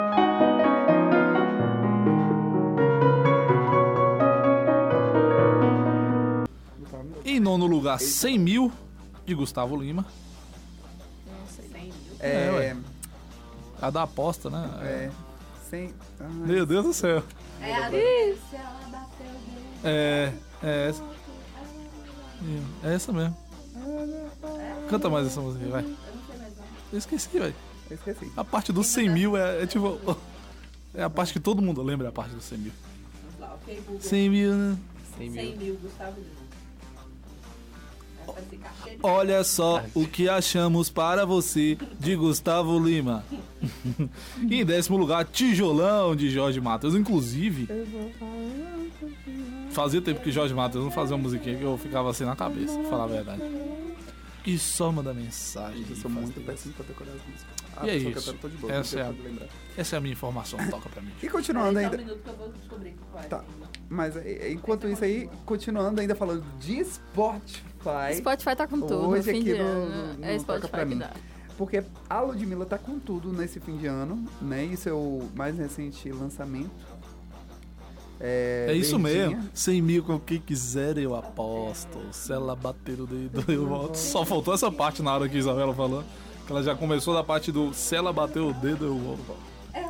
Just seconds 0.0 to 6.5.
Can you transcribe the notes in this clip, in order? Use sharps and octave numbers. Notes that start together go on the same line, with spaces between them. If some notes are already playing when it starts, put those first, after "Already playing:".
Already playing: G#3 D#5 D#6
G#5
D#4 F#4 F#5
B3 D#4 D#5
D#5
C#4 D#4 C#5
F3 D#4 D#5
B3 F4 F5
G#3 F#4 F#5
A#2
G#3
D#3
D#3
F#3
C#3 A#4 A#5
C#3 B4 B5
C#3 C#5 C#6
B2 B4 B5
B5
B2 C#5 C#6
B2 C#5 C#6
C#4 D#5 D#6
C#4 C#5 C#6
C#4 D#4 D#5
A#2 B4
D#4 A#4
C#5
A#2 B4
B3
D#4
B3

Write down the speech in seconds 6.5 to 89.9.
Gustavo Mioto. Em nono lugar, 100 mil, de Gustavo Lima. É, É, ué. A da aposta, né? é. Sem. Ai, Meu Deus do céu. É a delícia, ela bateu o. É, é essa. É essa mesmo. Canta mais essa música vai. Eu não sei mais não. Eu esqueci, velho. eu esqueci. A parte dos 100 mil é, é tipo. É a parte que todo mundo lembra, a parte dos 100 mil. Vamos lá, ok, Google. 100 mil, né? 100 100 mil. mil, Gustavo Lima. Olha só o que achamos para você de Gustavo Lima. em décimo lugar, Tijolão de Jorge Matheus. Inclusive, fazia tempo que Jorge Matheus não fazia uma musiquinha que eu ficava assim na cabeça, pra falar a verdade. E só manda mensagem. Eu sou muito péssimo pra decorar as músicas. Ah, E é isso. cantando, tô de boa, Essa é a-. Essa é a minha informação, toca pra mim. E continuando só um ainda. minuto que eu vou descobrir que vai. Tá. Mas é, enquanto isso aí, continuando ainda falando de Spotify. Spotify tá com tudo, Hoje aqui no- no- é no Toca Spotify Pra que Mim. dá. Porque a Ludmilla tá com tudo nesse fim de ano, né? E seu mais recente lançamento. É, É isso Verdinha. mesmo. 100 mil com quem quiser eu aposto. Se ela bater o dedo, eu volto. Só faltou essa parte na hora que a Isabela falou. Que ela já começou da parte do se ela bater o dedo, eu volto.